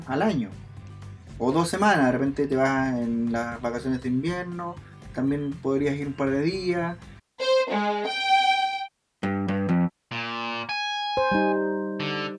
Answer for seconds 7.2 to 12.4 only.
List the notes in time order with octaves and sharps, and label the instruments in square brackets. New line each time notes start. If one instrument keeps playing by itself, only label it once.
[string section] C5
G#3
G5
[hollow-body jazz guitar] G2
G2
F2
[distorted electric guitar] A#2
G#5
[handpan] C5
G3 D#4
[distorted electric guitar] D3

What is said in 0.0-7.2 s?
al año. O dos semanas, de repente te vas en las vacaciones de invierno, también podrías ir un par de días,